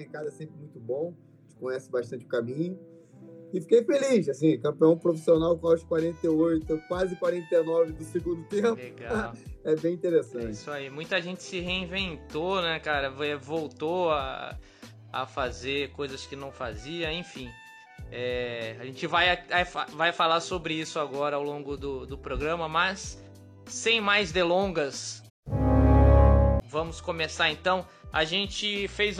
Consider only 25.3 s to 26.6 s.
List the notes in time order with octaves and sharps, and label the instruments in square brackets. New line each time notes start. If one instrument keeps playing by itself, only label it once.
[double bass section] G#1 C#2 B2 C4 C#4